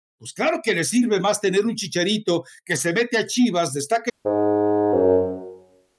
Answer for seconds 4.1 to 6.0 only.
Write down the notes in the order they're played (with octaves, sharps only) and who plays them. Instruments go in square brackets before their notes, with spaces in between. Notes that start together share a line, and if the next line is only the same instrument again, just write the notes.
[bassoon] G#2
F#2